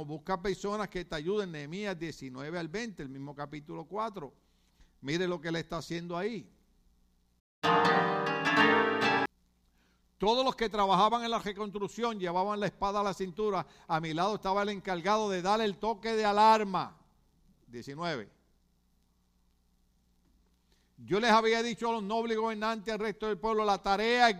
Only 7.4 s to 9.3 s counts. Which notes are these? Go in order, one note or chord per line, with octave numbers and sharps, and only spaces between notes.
D#3 F3 F#3 G#3
G3 B3 D#5
C#4
D4 E4 F4
A3 C#4 D#4 G4 A#4
C#3 G3 E4 G#5 A5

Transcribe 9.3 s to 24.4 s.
Todos los que trabajaban en la reconstrucción llevaban la espada a la cintura. A mi lado estaba el encargado de dar el toque de alarma. 19. Yo les había dicho a los nobles gobernantes, al resto del pueblo, la tarea es